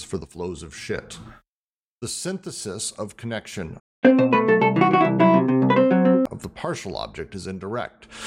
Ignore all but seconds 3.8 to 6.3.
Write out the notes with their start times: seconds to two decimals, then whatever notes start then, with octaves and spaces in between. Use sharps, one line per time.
4.05 C4 C5
4.18 B2 C5
4.33 A3 B4
4.48 B1 A4
4.61 C2 A4
4.76 E3 F#4
4.91 E3 F#4
5.01 E4
5.05 C2
5.20 F#3 E4
5.34 C3
5.48 C3
5.62 C2
5.70 B4
5.76 C4 C5
5.91 F#3
6.05 C4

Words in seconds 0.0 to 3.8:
for the flows of shit. The synthesis of connection